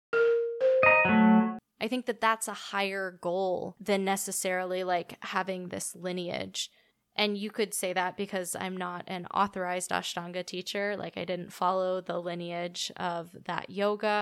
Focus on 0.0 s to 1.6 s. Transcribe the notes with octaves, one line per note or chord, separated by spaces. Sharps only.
A#4
C5
D#5 A#5
F#3 A3